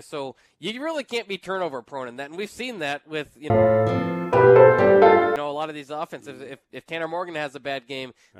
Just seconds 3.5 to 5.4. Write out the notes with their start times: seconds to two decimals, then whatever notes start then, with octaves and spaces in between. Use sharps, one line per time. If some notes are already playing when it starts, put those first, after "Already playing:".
Already playing: A2 F4 A4
3.87 F3 C4
4.33 B2 G4 B4
4.56 A4 C5
4.78 G3 D4 G4
5.02 F4 A4